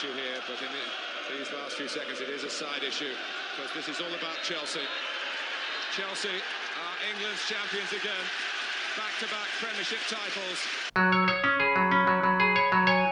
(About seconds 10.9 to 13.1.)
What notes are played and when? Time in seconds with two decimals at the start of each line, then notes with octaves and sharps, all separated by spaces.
10.96 F#3 F#6
11.12 C#5 E6
11.28 C#5 D#6
11.44 C#4 C#6
11.59 G#4 B5
11.76 F#3
11.91 C#4
12.07 F#3
12.23 F#3
12.40 G#4
12.56 C#5
12.72 F#3
12.87 C#5 G#5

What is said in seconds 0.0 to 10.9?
these last few seconds. It is a side issue because this is all about Chelsea. Chelsea are England's champions again. Back-to-back Premiership titles